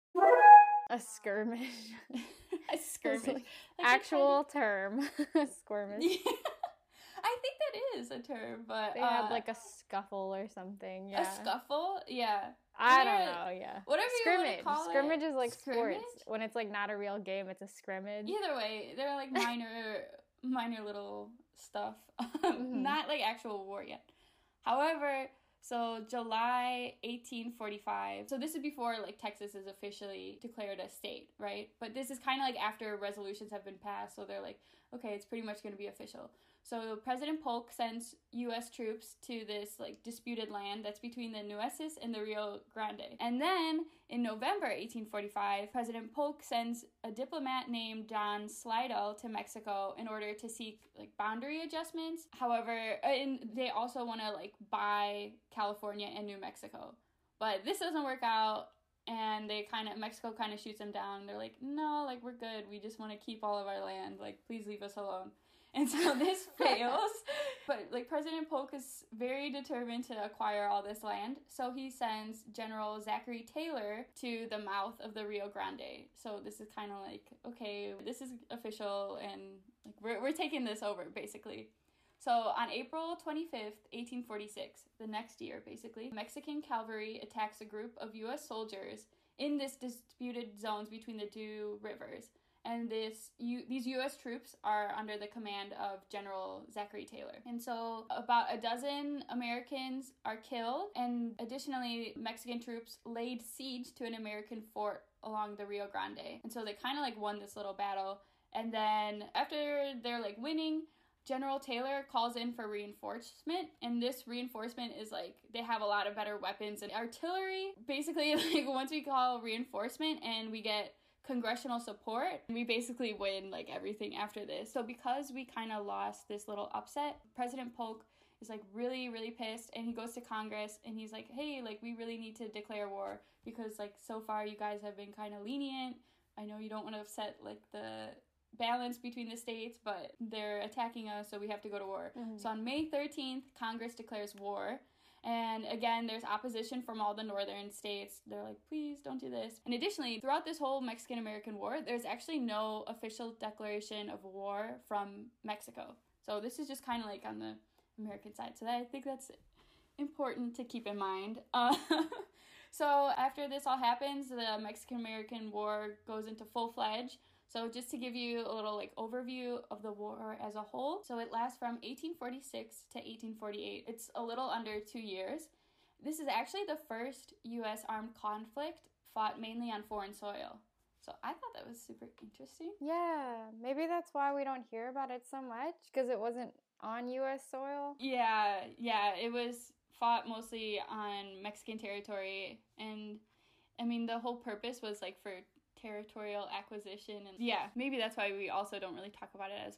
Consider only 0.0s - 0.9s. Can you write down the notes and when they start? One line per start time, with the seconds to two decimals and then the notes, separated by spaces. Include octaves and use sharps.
0.15 F4
0.20 G4
0.25 E5
0.30 B4
0.36 G#5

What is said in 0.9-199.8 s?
A skirmish. a skirmish. Like, actual term. skirmish. Yeah. I think that is a term, but they uh, had like a scuffle or something. Yeah. A scuffle? Yeah. I don't know. Yeah. Whatever scrimmage. you call scrimmage it. is like Scrimmage? sports. When it's like not a real game, it's a scrimmage. Either way, they're like minor, minor little stuff. Mm-hmm. Not like actual war yet. However, so July 1845. So this is before like Texas is officially declared a state, right? But this is kind of like after resolutions have been passed, so they're like, okay, it's pretty much going to be official. So President Polk sends U.S. troops to this like disputed land that's between the Nueces and the Rio Grande. And then in November 1845, President Polk sends a diplomat named John Slidell to Mexico in order to seek like boundary adjustments. However, uh, and they also want to like buy California and New Mexico. But this doesn't work out and they kind of Mexico kind of shoots them down. They're like, "No, like we're good. We just want to keep all of our land. Like please leave us alone." And so this fails. But like President Polk is very determined to acquire all this land. So he sends General Zachary Taylor to the mouth of the Rio Grande. So this is kind of like, okay, this is official and like we're we're taking this over basically. So on April 25th, 1846, the next year basically, Mexican cavalry attacks a group of US soldiers in this disputed zones between the two rivers and this you these U.S. troops are under the command of General Zachary Taylor. And so about a dozen Americans are killed, and additionally, Mexican troops laid siege to an American fort along the Rio Grande. And so they kind of like won this little battle. And then after they're like winning, General Taylor calls in for reinforcement, and this reinforcement is like they have a lot of better weapons and artillery. Basically, like once we call reinforcement and we get congressional support, we basically win like everything after this. So because we kind of lost this little upset, President Polk is like really really pissed and he goes to Congress and he's like, "Hey, like we really need to declare war because like so far you guys have been kind of lenient. I know you don't want to upset like the balance between the states, but they're attacking us, so we have to go to war." Mm-hmm. So on May 13th, Congress declares war. And again, there's opposition from all the northern states. They're like, please don't do this. And additionally, throughout this whole Mexican American War, there's actually no official declaration of war from Mexico. So this is just kind of like on the American side. So that, I think that's important to keep in mind. Uh, so after this all happens, the Mexican American War goes into full fledged. So just to give you a little like overview of the war as a whole. So it lasts from 1846 to 1848. It's a little under 2 years. This is actually the first US armed conflict fought mainly on foreign soil. So I thought that was super interesting. Yeah, maybe that's why we don't hear about it so much because it wasn't on U.S. soil. Yeah, yeah, it was fought mostly on Mexican territory and I mean the whole purpose was like for territorial acquisition and yeah, maybe that's why we also don't really talk about it as